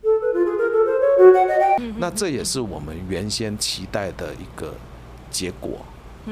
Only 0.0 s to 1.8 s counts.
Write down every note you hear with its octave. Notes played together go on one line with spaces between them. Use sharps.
A4
B4
F4
G#4
A#4
A4
C5
C#5
F#4
F#5
D#5
G5